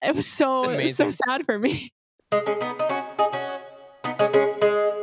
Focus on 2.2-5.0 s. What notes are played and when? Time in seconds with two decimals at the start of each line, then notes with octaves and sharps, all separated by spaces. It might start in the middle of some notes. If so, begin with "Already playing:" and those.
2.32 G#3
2.46 G#3 C#4
2.61 B3 D#4
2.79 D#4
2.89 C#4 F#4
3.19 D#4 G#4
3.33 C#4 F#4
4.04 B3 D#4
4.19 G#3 C#4
4.33 G#3 C#4
4.62 G#3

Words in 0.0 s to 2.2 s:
It was so It's it's so sad for me.